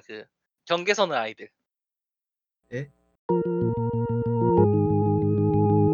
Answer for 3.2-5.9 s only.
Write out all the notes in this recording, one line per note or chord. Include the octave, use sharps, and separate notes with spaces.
F3 A#4
F3
A#2
A#2
A#2
A#2
A#2
F3
G#2 G#4
D#3
G#2
D#3
G#2
D#3
G#2
D#3